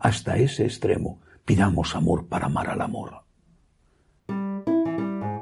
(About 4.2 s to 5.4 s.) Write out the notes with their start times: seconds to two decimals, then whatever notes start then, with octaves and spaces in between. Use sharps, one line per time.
4.29 G3
4.67 E4
4.85 E3
4.98 G3
5.21 G#2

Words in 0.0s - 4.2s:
hasta ese extremo. Pidamos amor para amar al amor.